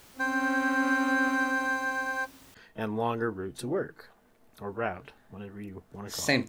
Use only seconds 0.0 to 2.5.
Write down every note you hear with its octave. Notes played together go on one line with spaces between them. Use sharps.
C4 C#4 C5 G5